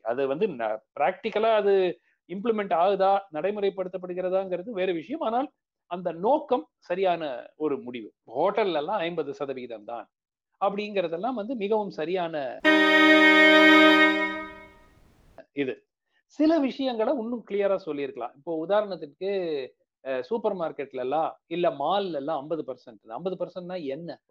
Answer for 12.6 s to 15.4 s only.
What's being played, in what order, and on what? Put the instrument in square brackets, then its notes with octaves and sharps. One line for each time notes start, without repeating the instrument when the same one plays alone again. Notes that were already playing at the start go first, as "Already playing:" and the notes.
[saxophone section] G3 D#4